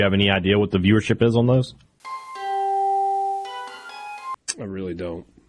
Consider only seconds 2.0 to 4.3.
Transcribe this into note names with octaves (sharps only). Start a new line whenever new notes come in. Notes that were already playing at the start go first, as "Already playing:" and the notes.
C6
G4
B4
F6
G#5
C6